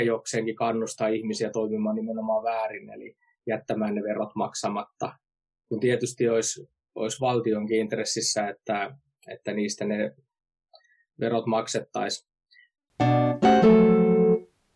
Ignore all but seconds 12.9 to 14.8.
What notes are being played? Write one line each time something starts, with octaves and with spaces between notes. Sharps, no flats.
B2 D4 F#5
A3 C#4 F#4 G4 C5 F#5
F3 F#3 A3 A4